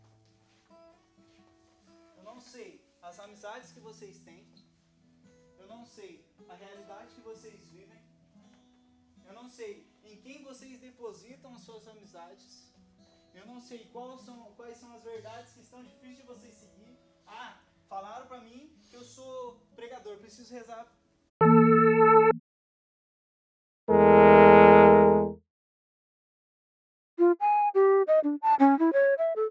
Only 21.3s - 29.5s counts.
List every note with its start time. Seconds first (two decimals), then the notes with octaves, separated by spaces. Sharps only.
21.41 E3 A#3 A4
23.90 E2 G#3 A3 A4 A#4
27.19 F4
27.40 G#5
27.75 G4
28.07 D#5
28.24 D4
28.42 A5
28.60 C#4
28.79 E4
28.93 C#5
29.18 E5
29.36 A4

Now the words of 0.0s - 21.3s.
Eu não sei as amizades que vocês têm. Eu não sei a realidade que vocês vivem. Eu não sei em quem vocês depositam as suas amizades. Eu não sei quais são, quais são as verdades que estão difíceis de vocês seguir. Ah, falaram pra mim que eu sou pregador, preciso rezar